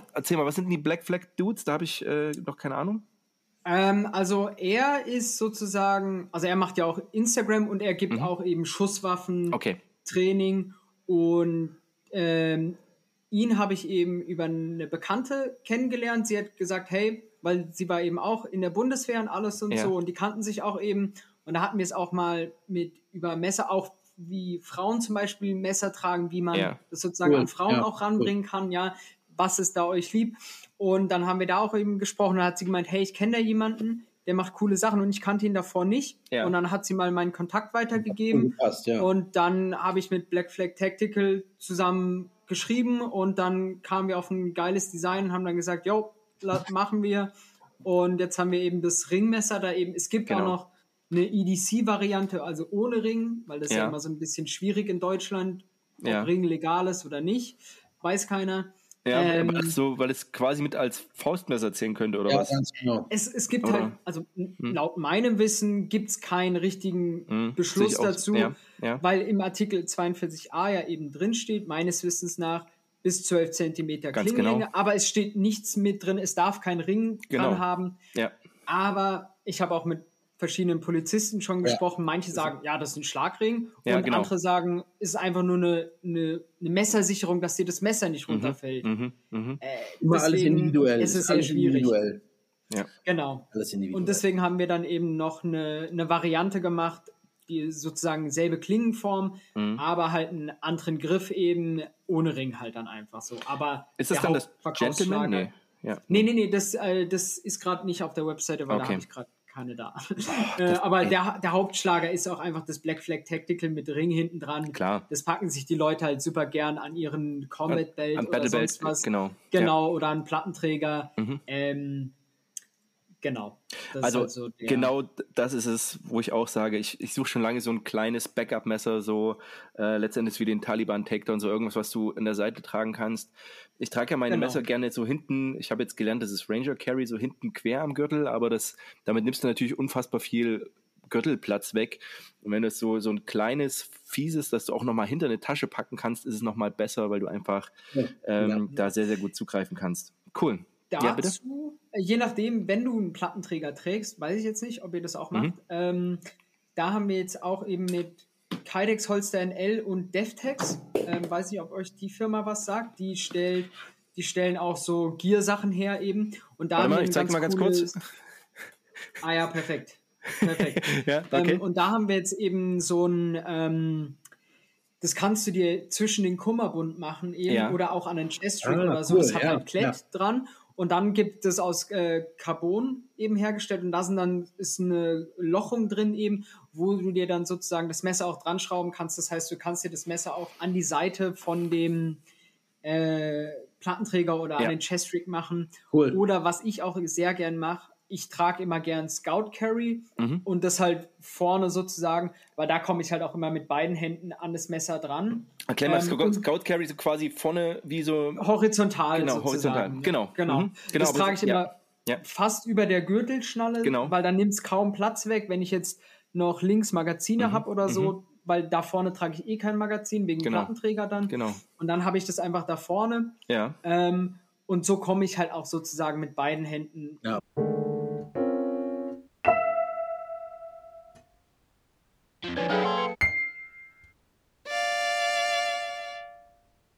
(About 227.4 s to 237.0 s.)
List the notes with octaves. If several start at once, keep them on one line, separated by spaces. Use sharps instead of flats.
D3 D#3 G#3 A3
C4 C#4 F4 A#4
E5 F5 B6 E7
F2 F3
D3 F3 B4 C#5 D5 G#5
F#3 D#4 E4 G#4 A4 B4 F5 G5
A#3 F#5 A5 C6
B4 C#7
C7
D5 F5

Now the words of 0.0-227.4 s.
Erzähl mal, was sind denn die Black Flag Dudes? Da habe ich äh, noch keine Ahnung. Ähm, also er ist sozusagen, also er macht ja auch Instagram und er gibt mhm. auch eben Schusswaffen, okay. Training und ähm, ihn habe ich eben über eine Bekannte kennengelernt. Sie hat gesagt, hey, weil sie war eben auch in der Bundeswehr und alles und ja. so und die kannten sich auch eben. Und da hatten wir es auch mal mit über Messer, auch wie Frauen zum Beispiel Messer tragen, wie man ja. das sozusagen cool. an Frauen ja. auch ranbringen cool. kann, ja, was ist da euch lieb. Und dann haben wir da auch eben gesprochen, da hat sie gemeint, hey, ich kenne da jemanden, der macht coole Sachen und ich kannte ihn davor nicht. Ja. Und dann hat sie mal meinen Kontakt weitergegeben. Passt, ja. Und dann habe ich mit Black Flag Tactical zusammen geschrieben und dann kamen wir auf ein geiles Design und haben dann gesagt, jo, machen wir. Und jetzt haben wir eben das Ringmesser da eben. Es gibt genau. auch noch eine EDC-Variante, also ohne Ring, weil das ja. ja immer so ein bisschen schwierig in Deutschland, ob ja. Ring legal ist oder nicht, weiß keiner. Ja, ähm, weil, so, weil es quasi mit als Faustmesser zählen könnte, oder ja, was? Ganz genau. Es, es gibt oder? halt, also hm. laut meinem Wissen gibt es keinen richtigen hm. Beschluss dazu, ja, ja. weil im Artikel 42a ja eben drin steht, meines Wissens nach, bis 12 Zentimeter Klingenlänge, genau. aber es steht nichts mit drin, es darf kein Ring genau. dran haben. Ja. Aber ich habe auch mit verschiedenen Polizisten schon ja. gesprochen. Manche sagen, ja, das ist ein Schlagring. Ja, und genau. andere sagen, es ist einfach nur eine, eine, eine, Messersicherung, dass dir das Messer nicht mhm. runterfällt. Mhm, mh. äh, Immer alles individuell. Es ist sehr schwierig. Individuell. Ja. Genau. Alles individuell. Und deswegen haben wir dann eben noch eine, eine Variante gemacht, die sozusagen selbe Klingenform, mhm. aber halt einen anderen Griff eben ohne Ring halt dann einfach so. Aber ist das dann das Gentleman? Nee. Ja. Nee, nee, nee, das, äh, das ist gerade nicht auf der Webseite, weil okay. da habe ich gerade keine da. äh, aber der, der Hauptschlager ist auch einfach das Black Flag Tactical mit Ring hinten dran. Klar. Das packen sich die Leute halt super gern an ihren Combat Belt an, an oder sonst was. Genau. Genau, ja. oder an Plattenträger. Mhm. Ähm, Genau. also halt so genau das ist es, wo ich auch sage, ich, ich suche schon lange so ein kleines Backup-Messer, so äh, letztendlich wie den Taliban Takedown, so irgendwas, was du in der Seite tragen kannst. Ich trage ja meine genau. Messer gerne so hinten, ich habe jetzt gelernt, das ist Ranger Carry, so hinten quer am Gürtel, aber das damit nimmst du natürlich unfassbar viel Gürtelplatz weg. Und wenn das so so ein kleines, fieses, dass du auch nochmal hinter eine Tasche packen kannst, ist es nochmal besser, weil du einfach ja, ähm, ja. da sehr, sehr gut zugreifen kannst. Cool. Dazu, ja, je nachdem, wenn du einen Plattenträger trägst, weiß ich jetzt nicht, ob ihr das auch macht. Mhm. Ähm, da haben wir jetzt auch eben mit Kydex Holster NL und Devtex, ähm, weiß nicht, ob euch die Firma was sagt, die stellt, die stellen auch so Gear-Sachen her eben. Und da Warte mal, ich zeig mal ganz kurz. Ah ja, perfekt. Perfekt. ja, okay. Ähm, und da haben wir jetzt eben so ein, ähm, das kannst du dir zwischen den Kummerbund machen eben ja. oder auch an den Chestring ah, oder so. Cool. Das hat ja, ein Klett ja. dran Und dann gibt es aus äh, Carbon eben hergestellt und da sind dann ist eine Lochung drin eben, wo du dir dann sozusagen das Messer auch dran schrauben kannst. Das heißt, du kannst dir das Messer auch an die Seite von dem äh, Plattenträger oder ja. an den Chest Rig machen. Cool. Oder was ich auch sehr gern mache, ich trage immer gern Scout Carry mhm. und das halt vorne sozusagen, weil da komme ich halt auch immer mit beiden Händen an das Messer dran. Erklär mal, ähm, Scout Carry so quasi vorne wie so horizontal genau, horizontal, genau, genau. Mhm. genau das trage ich immer ja. fast über der Gürtelschnalle, genau. weil dann nimmt es kaum Platz weg, wenn ich jetzt noch links Magazine mhm. habe oder so, mhm. weil da vorne trage ich eh kein Magazin wegen genau. Plattenträger dann. Genau. Und dann habe ich das einfach da vorne. Ja. Ähm, und so komme ich halt auch sozusagen mit beiden Händen ja.